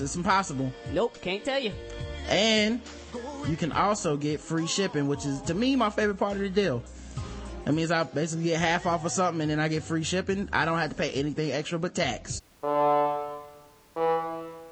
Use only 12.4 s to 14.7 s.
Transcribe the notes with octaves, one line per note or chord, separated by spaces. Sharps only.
D3
E3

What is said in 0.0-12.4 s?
It's impossible. Nope, can't tell you. And you can also get free shipping, which is to me my favorite part of the deal. That means I basically get half off of something, and then I get free shipping. I don't have to pay anything extra but tax.